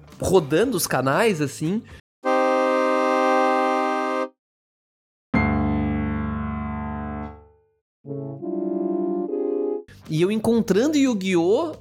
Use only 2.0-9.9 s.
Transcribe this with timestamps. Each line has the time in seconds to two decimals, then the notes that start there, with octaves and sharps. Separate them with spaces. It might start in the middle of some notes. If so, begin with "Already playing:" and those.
2.25 C4 D#4 G4 C5
5.34 D2 G2 C7
8.06 A2 C#3 A3
8.40 F#3 G3 D4 E4 F4
9.28 C4 D4 F4 G4 G#4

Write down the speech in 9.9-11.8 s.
e eu encontrando Yu-Gi-Oh!